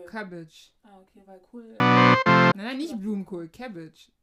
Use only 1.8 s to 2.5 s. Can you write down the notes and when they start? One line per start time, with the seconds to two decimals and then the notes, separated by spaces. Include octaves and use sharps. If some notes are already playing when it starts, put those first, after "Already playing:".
Already playing: B2 F#3 B3 D4
1.97 C5
2.26 C3 F3 A3 C5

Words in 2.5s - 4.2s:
Nein, nein, nicht Blumenkohl, Cabbage.